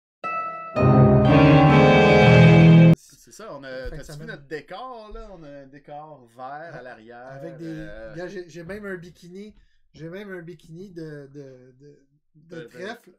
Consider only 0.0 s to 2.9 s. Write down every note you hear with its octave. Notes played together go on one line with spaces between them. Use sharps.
E5
C#2 G#2 C3 D#5
E2 D3 D#3 C#4 D4 G5
G#3 A3 B3 C5
B2 E3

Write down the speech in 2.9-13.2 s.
C'est ça, on a. vu notre décor là? On a un décor vert à l'arrière. Avec des. euh, J'ai même un bikini. J'ai même un bikini de, de, de, de De- trèfle.